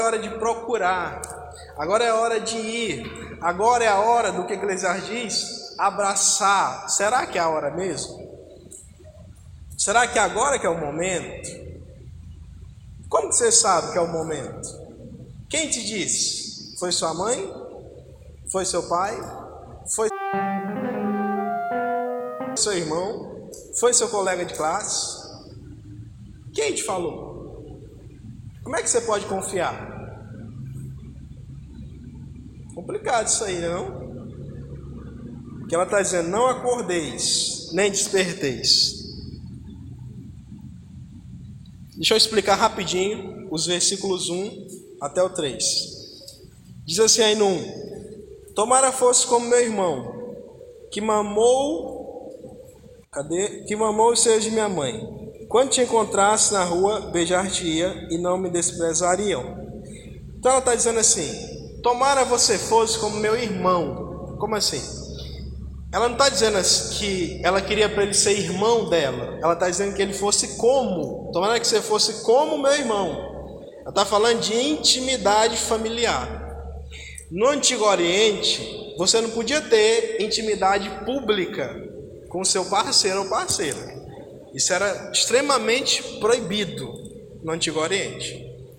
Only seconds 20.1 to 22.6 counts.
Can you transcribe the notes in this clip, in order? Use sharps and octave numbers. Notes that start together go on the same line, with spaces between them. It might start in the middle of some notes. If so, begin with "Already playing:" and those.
Already playing: G4
G3
G#3
C4
B3
G#3
G4
F5
B3
D#5
C4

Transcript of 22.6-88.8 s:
seu irmão? Foi seu colega de classe? Quem te falou? Como é que você pode confiar? Complicado isso aí, não? Que ela está dizendo: não acordeis, nem desperteis. Deixa eu explicar rapidinho os versículos 1 até o 3. Diz assim aí no 1: Tomara fosse como meu irmão, que mamou Cadê? Que mamou os seios de minha mãe. Quando te encontrasse na rua, beijar-te-ia e não me desprezariam. Então ela está dizendo assim: Tomara você fosse como meu irmão. Como assim? Ela não está dizendo que ela queria para ele ser irmão dela. Ela está dizendo que ele fosse como. Tomara que você fosse como meu irmão. Ela está falando de intimidade familiar. No Antigo Oriente, você não podia ter intimidade pública com seu parceiro ou parceira. Isso era extremamente proibido no Antigo Oriente.